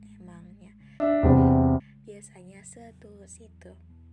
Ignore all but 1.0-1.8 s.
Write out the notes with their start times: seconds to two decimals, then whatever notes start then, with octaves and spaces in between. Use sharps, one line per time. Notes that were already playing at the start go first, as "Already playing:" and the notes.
Already playing: D4 E5
1.23 E2 C3 G3 C4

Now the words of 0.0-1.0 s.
emangnya